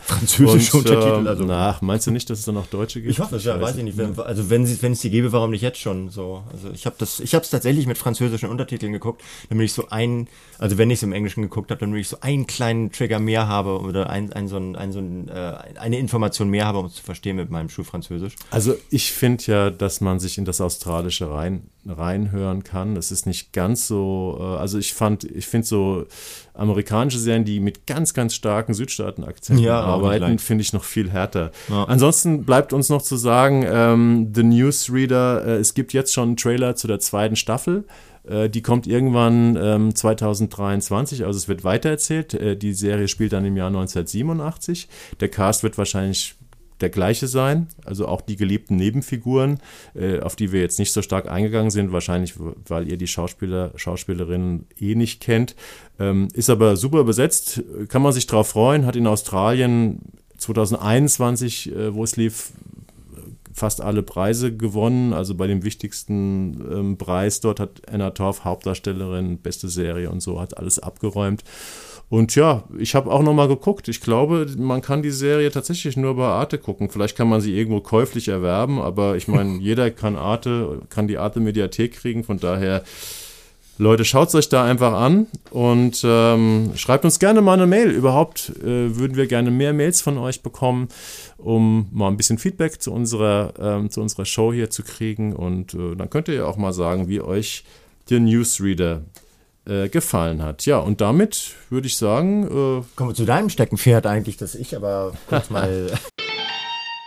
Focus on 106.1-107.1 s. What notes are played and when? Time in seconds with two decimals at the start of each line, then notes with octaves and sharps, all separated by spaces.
106.19 A4
106.29 A5
106.39 G5
106.49 A#5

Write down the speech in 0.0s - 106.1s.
Französische und, Untertitel, äh, also. Na, meinst du nicht, dass es dann auch Deutsche gibt? Ich hoffe es, ja, weiß ich nicht. Wenn, also wenn es wenn die gäbe, warum nicht jetzt schon so? Also ich habe das, ich habe es tatsächlich mit französischen Untertiteln geguckt, damit ich so ein, also wenn ich es im Englischen geguckt habe, damit ich so einen kleinen Trigger mehr habe oder ein, ein so ein, ein, so ein, äh, eine Information mehr habe, um es zu verstehen mit meinem Schulfranzösisch. Also ich finde ja, dass man sich in das Australische rein reinhören kann. Es ist nicht ganz so, äh, also ich fand, ich finde so amerikanische Serien, die mit ganz, ganz starken Südstaaten-Akzenten ja, arbeiten, finde ich noch viel härter. Ja. Ansonsten bleibt uns noch zu sagen, ähm, The Newsreader, äh, es gibt jetzt schon einen Trailer zu der zweiten Staffel. Äh, die kommt irgendwann ähm, 2023, also es wird weitererzählt. Äh, die Serie spielt dann im Jahr 1987. Der Cast wird wahrscheinlich der gleiche sein. Also auch die geliebten Nebenfiguren, äh, auf die wir jetzt nicht so stark eingegangen sind, wahrscheinlich, weil ihr die Schauspieler, Schauspielerinnen eh nicht kennt. Ähm, ist aber super besetzt, kann man sich drauf freuen, hat in Australien 2021, äh, wo es lief, fast alle Preise gewonnen. Also bei dem wichtigsten ähm, Preis dort hat Anna Torf, Hauptdarstellerin, beste Serie und so, hat alles abgeräumt. Und ja, ich habe auch noch mal geguckt. Ich glaube, man kann die Serie tatsächlich nur bei Arte gucken. Vielleicht kann man sie irgendwo käuflich erwerben, aber ich meine, jeder kann Arte, kann die Arte Mediathek kriegen. Von daher, Leute, schaut es euch da einfach an und ähm, schreibt uns gerne mal eine Mail. Überhaupt äh, würden wir gerne mehr Mails von euch bekommen, um mal ein bisschen Feedback zu unserer, ähm, zu unserer Show hier zu kriegen. Und äh, dann könnt ihr ja auch mal sagen, wie euch der Newsreader äh, gefallen hat. Ja, und damit würde ich sagen. Äh, Kommen wir zu deinem Steckenpferd eigentlich, das ich aber kurz mal